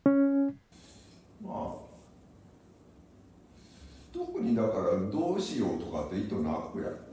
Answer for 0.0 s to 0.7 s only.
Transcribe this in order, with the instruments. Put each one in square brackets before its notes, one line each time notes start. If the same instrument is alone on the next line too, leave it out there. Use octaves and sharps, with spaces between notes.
[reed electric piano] C#4